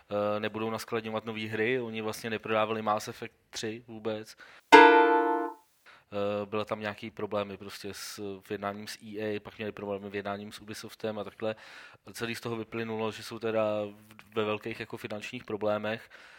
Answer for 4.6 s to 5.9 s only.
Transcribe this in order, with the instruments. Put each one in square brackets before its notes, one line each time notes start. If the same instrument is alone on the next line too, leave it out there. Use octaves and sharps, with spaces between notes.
[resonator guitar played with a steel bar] D4 E4 F4 A4 A#4 A#5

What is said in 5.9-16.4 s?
Eh, Byla tam nějaký problémy prostě s v jednáním s EA, pak měli problémy v jednáním s Ubisoftem a takhle. Celý z toho vyplynulo, že jsou teda ve velkých jako finančních problémech